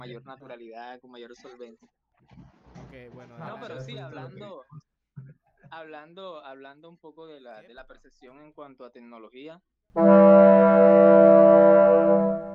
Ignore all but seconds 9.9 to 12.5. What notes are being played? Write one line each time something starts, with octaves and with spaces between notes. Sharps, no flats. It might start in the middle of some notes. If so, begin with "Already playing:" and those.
E3 G3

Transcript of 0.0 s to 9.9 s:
mayor naturalidad, con mayor solvencia. Ok, bueno, No, pero sí, hablando, hablando, hablando un poco de la, de la percepción en cuanto a tecnología,